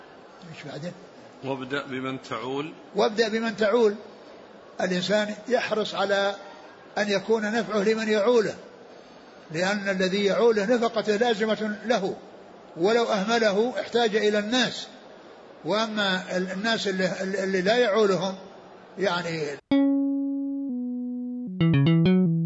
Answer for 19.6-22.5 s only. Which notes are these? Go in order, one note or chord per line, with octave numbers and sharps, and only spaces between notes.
C#4
B3
F#3
E3
C#3
E3
F#3
E3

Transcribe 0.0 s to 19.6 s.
إيش بعدين؟ وابدأ بمن تعول. وابدأ بمن تعول. الإنسان يحرص على أن يكون نفعه لمن يعوله لأن الذي يعوله نفقته لازمة له ولو أهمله احتاج إلى الناس. وأما الناس اللي, اللي لا يعولهم يعني